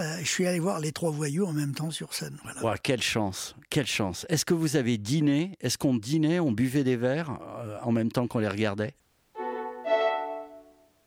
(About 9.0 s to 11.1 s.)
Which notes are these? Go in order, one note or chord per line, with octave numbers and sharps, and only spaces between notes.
B3 F#4 A4
D4 F#4 A4 E5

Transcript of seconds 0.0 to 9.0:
Euh, Je suis allé voir les trois voyous en même temps sur scène. Voilà. Quelle chance, quelle chance. Est-ce que vous avez dîné? Est-ce qu'on dînait, on buvait des verres euh, en même temps qu'on les regardait?